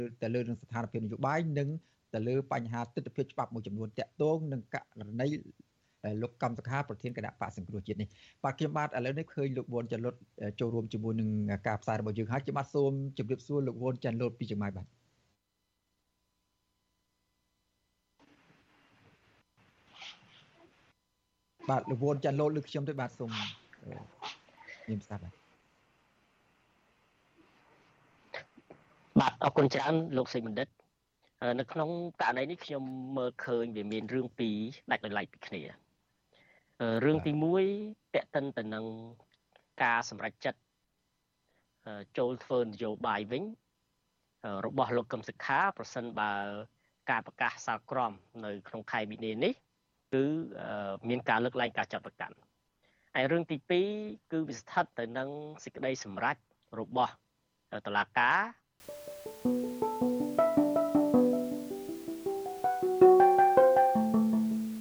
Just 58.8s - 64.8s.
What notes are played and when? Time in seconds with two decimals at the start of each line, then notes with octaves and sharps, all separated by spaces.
58.89 D5
59.07 D5
59.26 A4
59.45 B3
59.64 A4
59.82 A4
60.01 B3
60.20 D4
60.39 E5
60.57 D4
60.76 E5
60.95 D4
61.14 B3
61.33 E5
61.52 D4
61.71 G4
61.89 E4
62.08 E4
62.26 G4
62.46 F#5
62.64 F#5
62.83 F#4
63.02 F#4
63.20 G5
63.38 G5
63.57 C5
63.76 G5
63.95 A3
64.14 A3
64.33 A3
64.51 A3